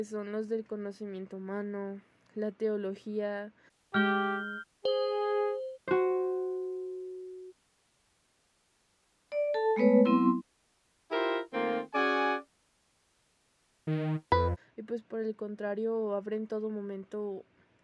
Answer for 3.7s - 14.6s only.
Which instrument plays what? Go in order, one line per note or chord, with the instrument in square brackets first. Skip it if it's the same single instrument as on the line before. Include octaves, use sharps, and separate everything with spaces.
[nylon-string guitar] G#3 [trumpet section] G4 [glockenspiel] F6 G6 G7
[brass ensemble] G#4 [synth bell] C5
[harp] F#4 C5
[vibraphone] D5
A4 A5
G#3 A3 B3 B4 C#5
F#3 B3 C4 E4 C6
[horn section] E4 F4 G4 A#4 C5 E5
D#3 A3 A#3 C4 F4
C#4 F#4 G#4 D5 F#5 G#5
[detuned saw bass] D#3
[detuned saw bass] F2 [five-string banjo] B4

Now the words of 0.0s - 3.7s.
son los del conocimiento humano, la teología,